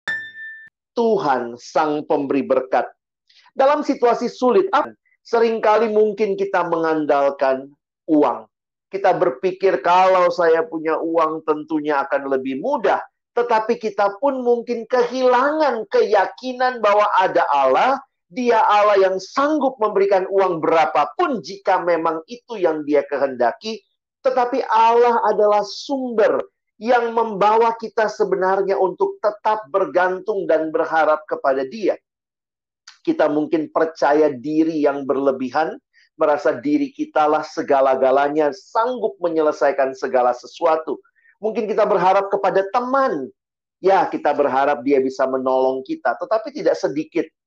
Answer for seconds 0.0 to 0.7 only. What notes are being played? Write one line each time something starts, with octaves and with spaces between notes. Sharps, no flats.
A6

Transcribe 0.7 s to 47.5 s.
Tuhan Sang Pemberi Berkat. Dalam situasi sulit, sering kali mungkin kita mengandalkan uang. Kita berpikir kalau saya punya uang tentunya akan lebih mudah. Tetapi kita pun mungkin kehilangan keyakinan bahwa ada Allah, dia Allah yang sanggup memberikan uang berapapun jika memang itu yang dia kehendaki. Tetapi Allah adalah sumber yang membawa kita sebenarnya untuk tetap bergantung dan berharap kepada Dia. Kita mungkin percaya diri yang berlebihan, merasa diri kitalah segala-galanya, sanggup menyelesaikan segala sesuatu. Mungkin kita berharap kepada teman. Ya, kita berharap dia bisa menolong kita, tetapi tidak sedikit